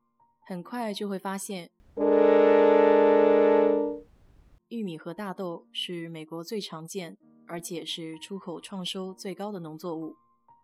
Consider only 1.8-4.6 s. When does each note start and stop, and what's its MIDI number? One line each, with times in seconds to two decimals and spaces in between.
1.98 3.97 56
1.98 3.97 62
1.98 3.97 69
1.98 3.97 70